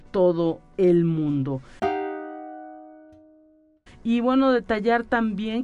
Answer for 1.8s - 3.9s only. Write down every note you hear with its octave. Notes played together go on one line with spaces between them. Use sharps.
D#4 G4 F5 F#5